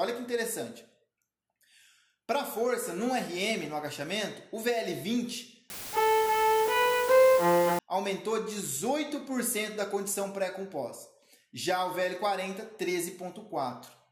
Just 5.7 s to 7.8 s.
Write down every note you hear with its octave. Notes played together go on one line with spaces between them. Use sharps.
A4
A4
B4
C5
F3